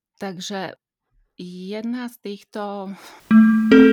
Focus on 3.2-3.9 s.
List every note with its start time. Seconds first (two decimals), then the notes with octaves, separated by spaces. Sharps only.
3.31 A3
3.71 C4 A4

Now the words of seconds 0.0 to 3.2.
Takže jedna z týchto